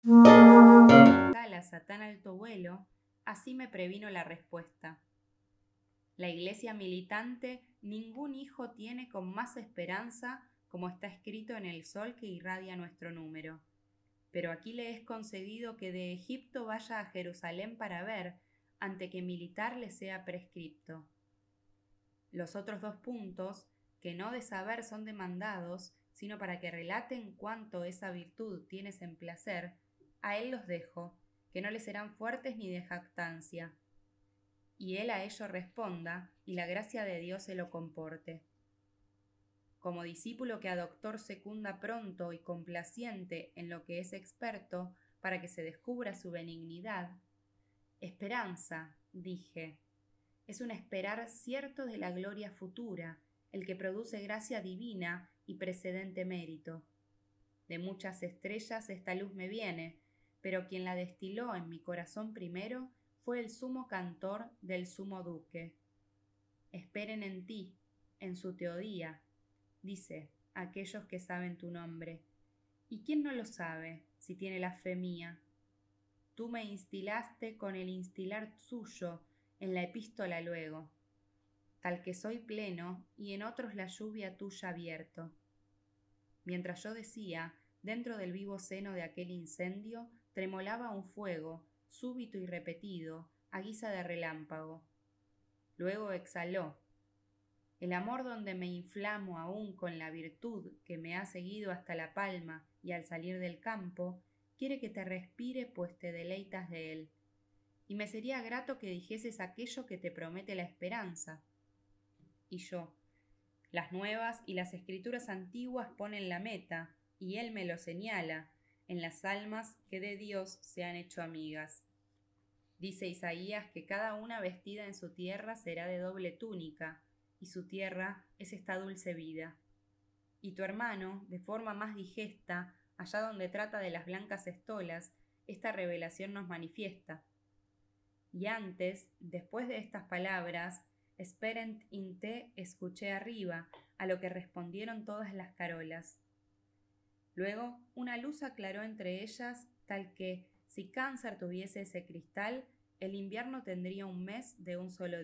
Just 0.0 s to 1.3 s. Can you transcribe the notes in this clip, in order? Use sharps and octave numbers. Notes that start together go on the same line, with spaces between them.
A#3
G#4 A4 D#5
C#3
F#2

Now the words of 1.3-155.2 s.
alas a tan alto vuelo, así me previno la respuesta. La iglesia militante ningún hijo tiene con más esperanza como está escrito en el sol que irradia nuestro número. Pero aquí le es concedido que de Egipto vaya a Jerusalén para ver, ante que militar le sea prescripto. Los otros dos puntos, que no de saber son demandados, sino para que relaten cuánto esa virtud tienes en placer, a él los dejo, que no le serán fuertes ni de jactancia. Y él a ello responda, y la gracia de Dios se lo comporte. Como discípulo que a doctor secunda pronto y complaciente en lo que es experto, para que se descubra su benignidad, esperanza, dije, es un esperar cierto de la gloria futura, el que produce gracia divina y precedente mérito. De muchas estrellas esta luz me viene, pero quien la destiló en mi corazón primero fue el sumo cantor del sumo duque. Esperen en ti, en su teodía, dice, aquellos que saben tu nombre. ¿Y quién no lo sabe, si tiene la fe mía? Tú me instilaste con el instilar suyo en la epístola luego tal que soy pleno y en otros la lluvia tuya abierto. Mientras yo decía, dentro del vivo seno de aquel incendio, tremolaba un fuego, súbito y repetido, a guisa de relámpago. Luego exhaló. El amor donde me inflamo aún con la virtud que me ha seguido hasta la palma y al salir del campo, quiere que te respire pues te deleitas de él. Y me sería grato que dijeses aquello que te promete la esperanza, y yo. Las nuevas y las escrituras antiguas ponen la meta, y Él me lo señala, en las almas que de Dios se han hecho amigas. Dice Isaías que cada una vestida en su tierra será de doble túnica, y su tierra es esta dulce vida. Y tu hermano, de forma más digesta, allá donde trata de las blancas estolas, esta revelación nos manifiesta. Y antes, después de estas palabras, Sperent in te escuché arriba, a lo que respondieron todas las carolas. Luego una luz aclaró entre ellas, tal que, si cáncer tuviese ese cristal, el invierno tendría un mes de un solo